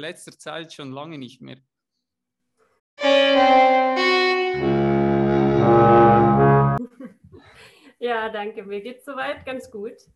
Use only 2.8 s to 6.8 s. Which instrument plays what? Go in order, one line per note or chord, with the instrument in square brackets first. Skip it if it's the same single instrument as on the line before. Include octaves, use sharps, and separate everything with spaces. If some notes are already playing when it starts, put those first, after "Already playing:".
[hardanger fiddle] C#4 D5
C4
F#4
[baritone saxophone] C#2
[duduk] A#2
C#3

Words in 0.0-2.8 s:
letzter Zeit schon lange nicht mehr.